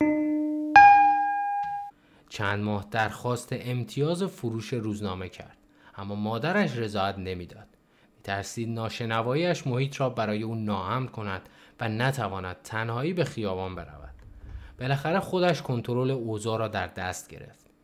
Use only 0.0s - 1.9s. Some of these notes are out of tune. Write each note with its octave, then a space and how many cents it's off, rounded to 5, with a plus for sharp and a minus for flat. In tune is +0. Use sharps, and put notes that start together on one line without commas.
D#4 -45
G#5 -40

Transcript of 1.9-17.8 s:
چند ماه درخواست امتیاز فروش روزنامه کرد اما مادرش رضایت نمی‌داد. میترسید ناشنواییش محیط را برای او ناامن کند و نتواند تنهایی به خیابان برود. بالاخره خودش کنترل اوضاع را در دست گرفت.